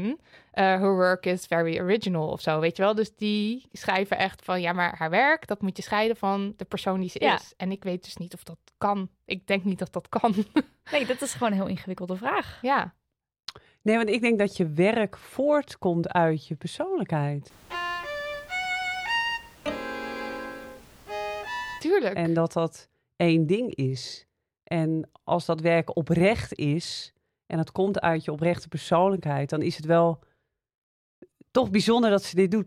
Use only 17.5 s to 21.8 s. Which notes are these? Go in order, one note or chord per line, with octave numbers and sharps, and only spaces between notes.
F4
D5
F#5
A#5
A#3 C#4 D4 E4 G4 G#4 C5 D#5
G#4 D#5
A5 B5